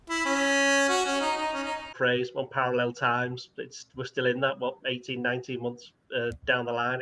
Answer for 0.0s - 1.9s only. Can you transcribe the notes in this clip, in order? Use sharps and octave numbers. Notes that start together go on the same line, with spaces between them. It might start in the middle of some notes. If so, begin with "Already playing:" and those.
E4
C#4
F#4
C#4
D#4
D#4
C#4
D#4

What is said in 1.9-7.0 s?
phrase on parallel times. It's we're still in that what 18, 19 months uh, down the line.